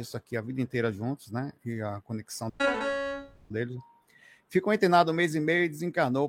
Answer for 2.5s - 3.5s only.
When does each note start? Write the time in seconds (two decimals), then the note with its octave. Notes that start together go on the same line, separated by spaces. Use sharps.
2.60 C#4
2.67 B3
2.74 A3
2.81 C#4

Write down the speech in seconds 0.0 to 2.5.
isso aqui a vida inteira juntos, né? E a conexão